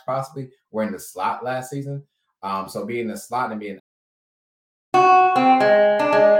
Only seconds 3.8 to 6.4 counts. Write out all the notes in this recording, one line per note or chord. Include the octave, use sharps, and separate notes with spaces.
F#4
C4
G#3
D4
G#3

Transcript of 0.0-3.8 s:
possibly were in the slot last season. Um, so being in the slot and being